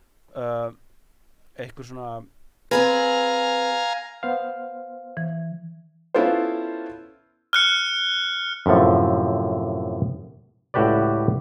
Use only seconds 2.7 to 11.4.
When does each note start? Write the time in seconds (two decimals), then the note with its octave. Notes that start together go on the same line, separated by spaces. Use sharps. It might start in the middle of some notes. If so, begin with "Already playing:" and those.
2.71 C4 G#4 B4 F5 G#5 A#5
4.23 B3 C5 F5
5.17 E3
6.15 B3 C#4 E4 F4 A4 C5
7.53 F6 F#6 C#7
8.66 F#2 A2 C3 F3
10.74 C#2 A2 F#4 G4 B4 D5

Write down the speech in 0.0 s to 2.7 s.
uh, eitthvað svona